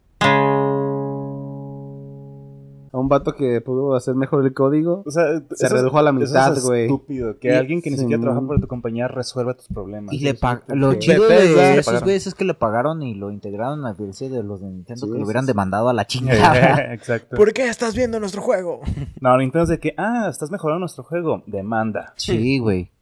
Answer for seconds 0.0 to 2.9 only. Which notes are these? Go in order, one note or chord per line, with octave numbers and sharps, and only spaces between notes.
C#3 G#3